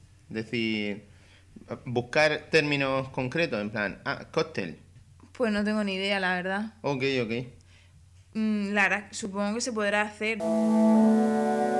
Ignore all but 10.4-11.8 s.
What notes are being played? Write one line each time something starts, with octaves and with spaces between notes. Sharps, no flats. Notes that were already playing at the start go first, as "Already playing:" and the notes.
Already playing: A2 E3
A3
B2 D3
B2
F#3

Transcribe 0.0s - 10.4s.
decir, buscar términos concretos, en plan, ah, cóctel. Pues no tengo ni idea, la verdad. Ok, ok. Mm, la verdad, supongo que se podrá hacer.